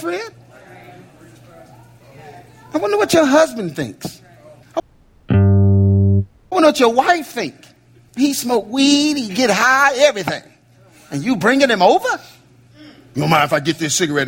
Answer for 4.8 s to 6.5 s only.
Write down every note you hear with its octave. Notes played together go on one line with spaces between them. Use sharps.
B1 G2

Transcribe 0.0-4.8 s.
friend? I wonder what your husband thinks. I